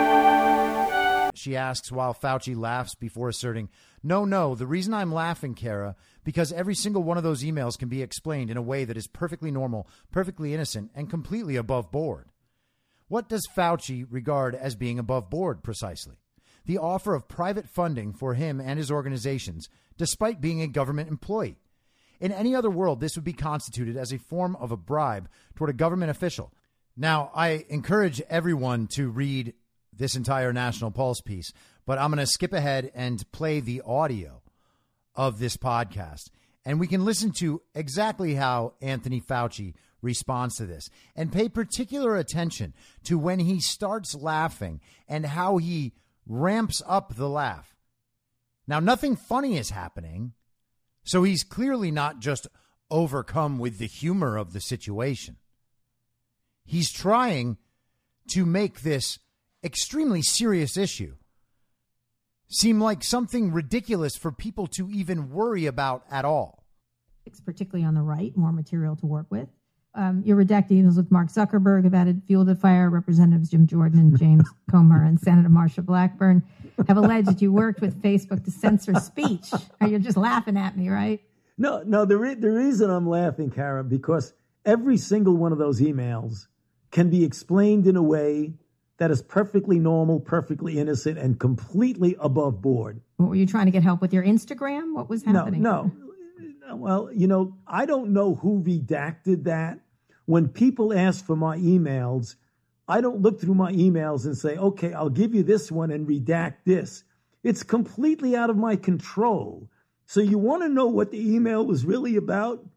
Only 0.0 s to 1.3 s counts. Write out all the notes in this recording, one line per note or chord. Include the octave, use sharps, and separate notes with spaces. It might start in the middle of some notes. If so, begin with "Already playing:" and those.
Already playing: A3 D4 G4 G5
D4 G4 F#5